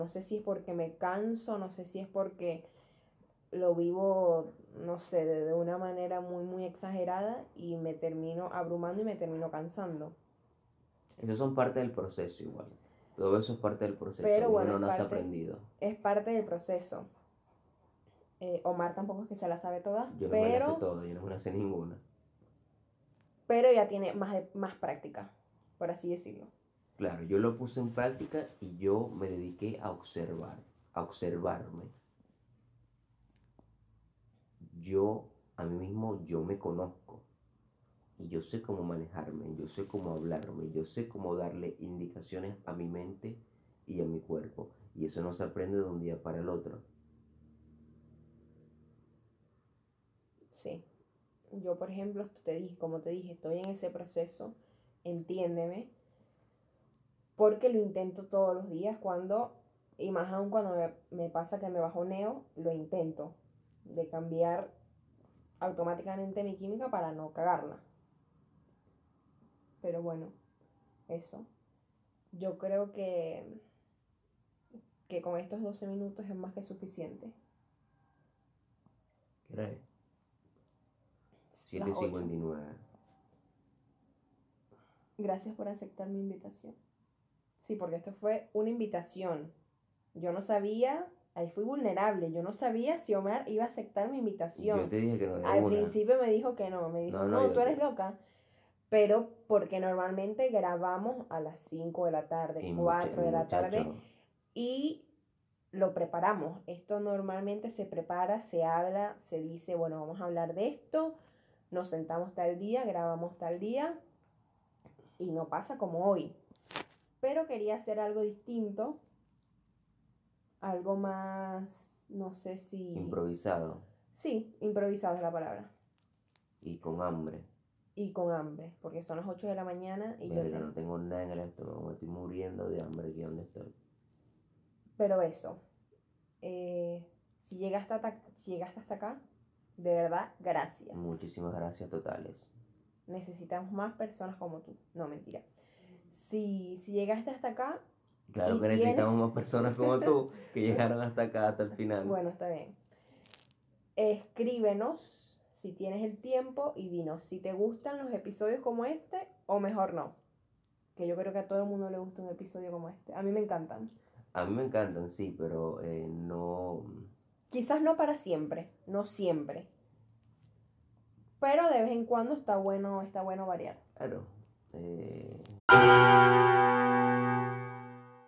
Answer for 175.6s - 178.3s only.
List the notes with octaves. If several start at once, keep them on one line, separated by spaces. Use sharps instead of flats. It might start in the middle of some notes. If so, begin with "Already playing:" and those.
B2 B3 G4 G5 B5 F6